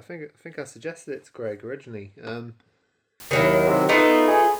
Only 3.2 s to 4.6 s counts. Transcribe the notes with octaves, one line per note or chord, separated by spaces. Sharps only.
D#2 D#3 F#3 E4
C3
A3 B3 D#4 F4
G#4